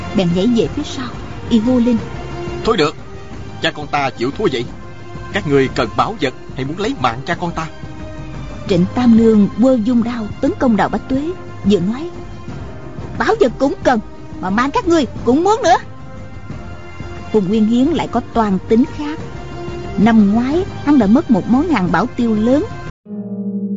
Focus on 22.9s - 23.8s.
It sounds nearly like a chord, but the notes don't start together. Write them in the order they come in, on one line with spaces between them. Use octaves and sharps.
G#3 A#2 G3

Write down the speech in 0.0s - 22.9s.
bèn nhảy về phía sau. Y hô lên thôi được cha con ta chịu thua vậy. Các người cần bảo vật hay muốn lấy mạng cha con ta? Trịnh tam nương quơ dung đao tấn công đào bách tuế vừa nói bảo vật cũng cần mà mang các ngươi cũng muốn nữa. Phùng Nguyên Hiến lại có toàn tính khác. Năm ngoái hắn đã mất một món hàng bảo tiêu lớn